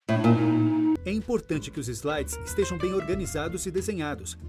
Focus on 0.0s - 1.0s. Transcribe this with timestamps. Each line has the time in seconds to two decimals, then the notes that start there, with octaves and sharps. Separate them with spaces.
0.09 A2
0.14 D4
0.24 A#2
0.35 D#4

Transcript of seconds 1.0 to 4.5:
É importante que os slides estejam bem organizados e desenhados.